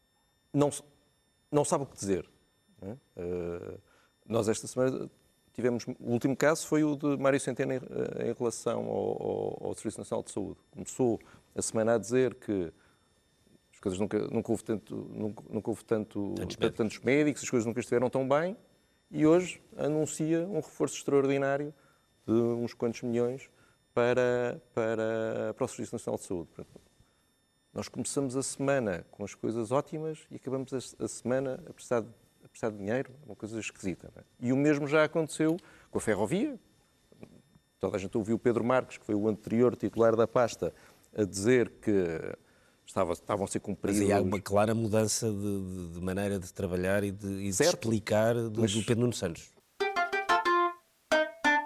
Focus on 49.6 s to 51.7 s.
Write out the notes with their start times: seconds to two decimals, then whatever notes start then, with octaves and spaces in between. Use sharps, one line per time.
49.80 G4
49.96 F4
50.13 G4
50.29 F4 A4
50.45 F4
51.12 D#4
51.44 D4